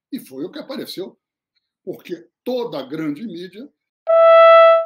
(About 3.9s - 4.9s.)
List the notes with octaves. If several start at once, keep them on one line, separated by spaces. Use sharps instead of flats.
E5